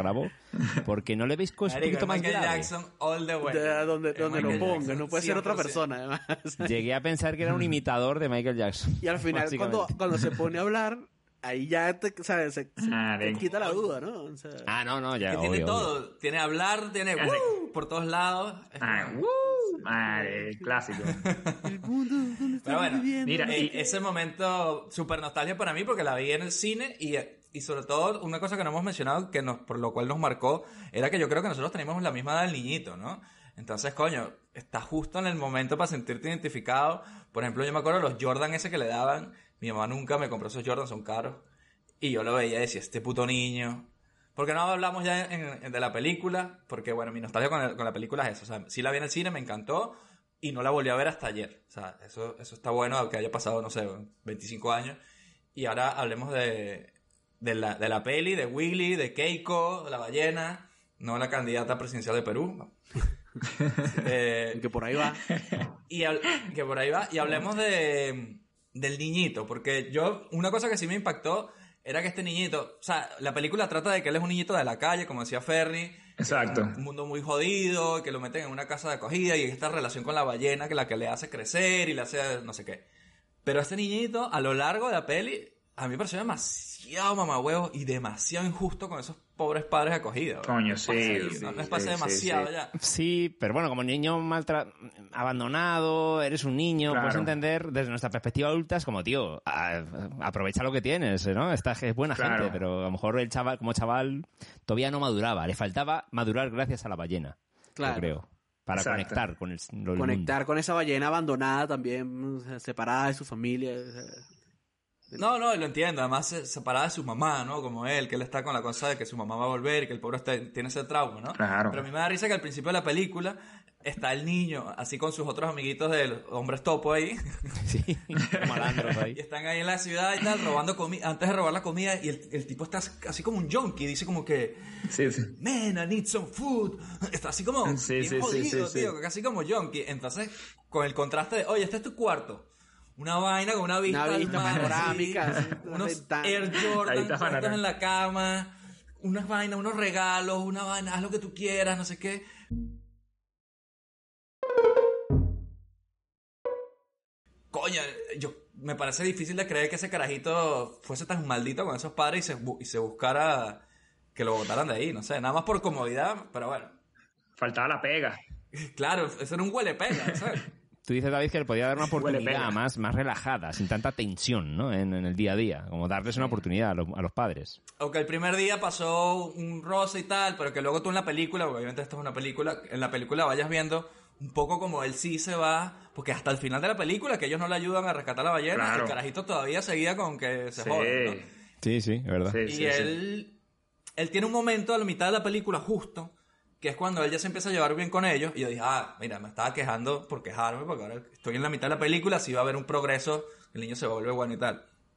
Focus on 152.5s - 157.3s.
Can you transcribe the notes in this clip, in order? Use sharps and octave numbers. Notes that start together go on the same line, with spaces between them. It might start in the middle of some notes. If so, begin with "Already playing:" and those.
Already playing: G1 G2 D#3 A#3
C5
B4
A#4
A4 B4
A#4 C5
G1 F2 C#3
B4 C#5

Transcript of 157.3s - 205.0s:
Coño, yo me parece difícil de creer que ese carajito fuese tan maldito con esos padres y se, y se buscara que lo botaran de ahí, no sé, nada más por comodidad, pero bueno. Faltaba la pega. Claro, ese era un huele pega, ¿sabes? Tú dices, David, que le podía dar una oportunidad más, más relajada, sin tanta tensión, ¿no? En, en el día a día, como darles una oportunidad a los, a los padres. Aunque el primer día pasó un roce y tal, pero que luego tú en la película, porque obviamente esto es una película, en la película vayas viendo un poco como él sí se va, porque hasta el final de la película, que ellos no le ayudan a rescatar a la ballena, Claro. el carajito todavía seguía con que se Sí. Sí, sí, es verdad. Sí, Y sí, sí. él, él tiene un momento a la mitad de la película justo, que es cuando él ya se empieza a llevar bien con ellos, y yo dije, ah, mira, me estaba quejando por quejarme, porque ahora estoy en la mitad de la película, si va a haber un progreso, el niño se vuelve bueno y tal.